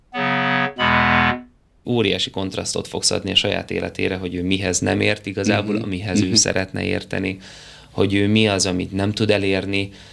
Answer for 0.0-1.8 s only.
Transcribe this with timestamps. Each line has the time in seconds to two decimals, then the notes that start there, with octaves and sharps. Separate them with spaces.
0.13 C#3 F#3 B3
0.78 E2 B2 G#3 B3 B5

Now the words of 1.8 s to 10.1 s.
óriási kontrasztot fogsz adni a saját életére, hogy ő mihez nem ért igazából, mm-hmm. amihez mm-hmm. ő szeretne érteni, hogy ő mi az, amit nem tud elérni,